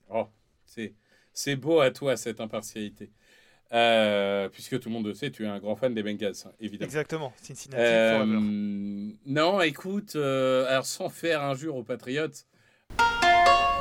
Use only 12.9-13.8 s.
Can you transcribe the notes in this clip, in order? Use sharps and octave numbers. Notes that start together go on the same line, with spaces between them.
A#4
F4
C#5